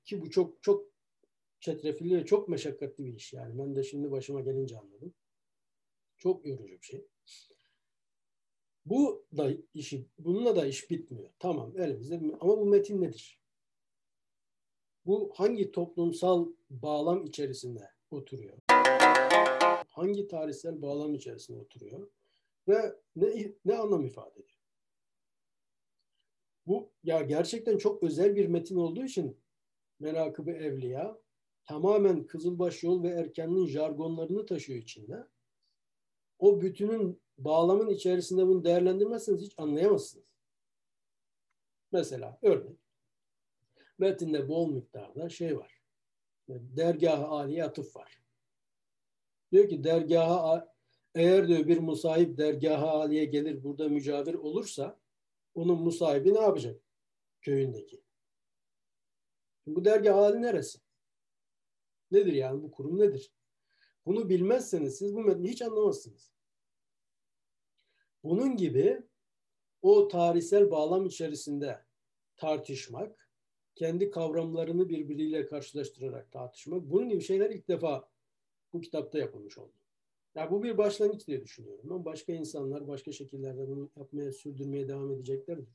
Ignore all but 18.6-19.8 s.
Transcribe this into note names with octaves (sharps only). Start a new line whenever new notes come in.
D#3 F#3 B3
C3
D#3 F#3 B3
C3
F3 G#3
C3
F3 G#3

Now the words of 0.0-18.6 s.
Ki bu çok çok çetrefilli ve çok meşakkatli bir iş. Yani ben de şimdi başıma gelince anladım. Çok yorucu bir şey. Bu da işi, bununla da iş bitmiyor. Tamam elimizde ama bu metin nedir? Bu hangi toplumsal bağlam içerisinde oturuyor?